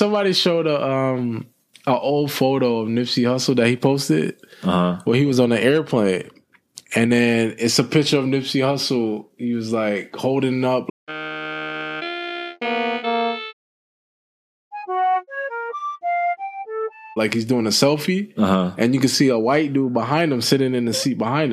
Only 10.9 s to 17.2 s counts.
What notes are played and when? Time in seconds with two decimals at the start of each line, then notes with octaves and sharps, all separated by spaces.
11.08 D#3
12.02 F4
12.62 A#3 B3
13.04 A#3 A4
14.71 G#5
14.86 F#4
15.28 C#5
15.48 A#4
15.72 D6
16.01 F5
16.39 G5
16.65 A4
16.88 A5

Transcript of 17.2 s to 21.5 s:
like he's doing a selfie. Uh huh. And you can see a white dude behind him sitting in the seat behind